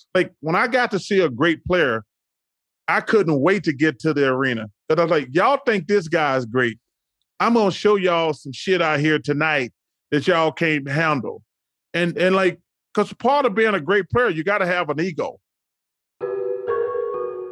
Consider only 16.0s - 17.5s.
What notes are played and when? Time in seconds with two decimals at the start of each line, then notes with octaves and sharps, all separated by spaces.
16.21 F#4 G4 B4
16.67 G#4 A#4 B4 C#6
17.14 F#4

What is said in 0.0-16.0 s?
Like when I got to see a great player, I couldn't wait to get to the arena. But I was like, y'all think this guy's great. I'm gonna show y'all some shit out here tonight that y'all can't handle. And and like, because part of being a great player, you got to have an ego.